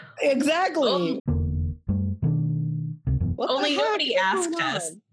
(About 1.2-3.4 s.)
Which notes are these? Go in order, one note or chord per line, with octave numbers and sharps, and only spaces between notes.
F1 E2 D3 A#3
F#2 G3 A3
B2 D#3 A3 D4
C#2 C3
E1 F#2 B2 E3